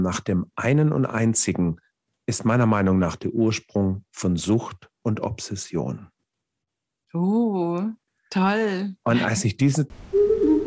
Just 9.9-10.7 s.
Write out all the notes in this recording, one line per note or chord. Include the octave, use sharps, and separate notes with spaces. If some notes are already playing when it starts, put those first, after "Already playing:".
G4
G#4
A4
G#4
D4
D#4